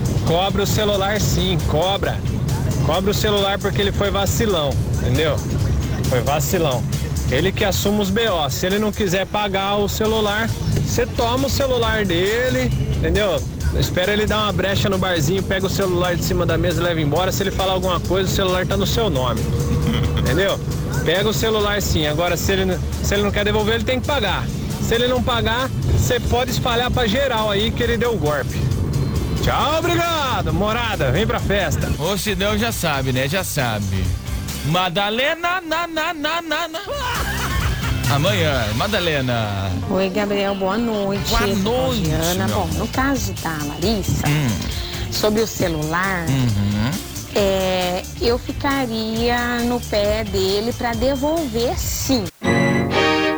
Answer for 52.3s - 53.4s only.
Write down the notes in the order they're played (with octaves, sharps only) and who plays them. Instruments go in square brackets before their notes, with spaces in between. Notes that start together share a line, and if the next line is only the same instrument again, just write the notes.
[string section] A#1 F#2 A#2 C#3 B6
D#4 G4 A#4 C#5 D#5